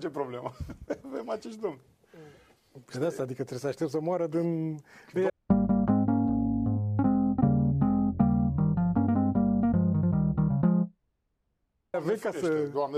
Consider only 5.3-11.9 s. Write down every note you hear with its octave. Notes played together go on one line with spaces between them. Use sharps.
G#1 G3 A#3
G3 A#3
G#2 G#3 C4
A#3 C#4
G#1
G#2
C#4
F1 G#3 C4
C4
D#2 C#3 G3 A#3
F1 G#3 C4
D#2 C#3 G3 A#3
G1 D#3 G3
F3
G2 A#3 C#4
A#3
G#3 C4
G1 G3 A#3
A#3
G2 F3 G#3
D#3
F3
C#2 D#3 G3
D#3 G3
C#3
F3 G#3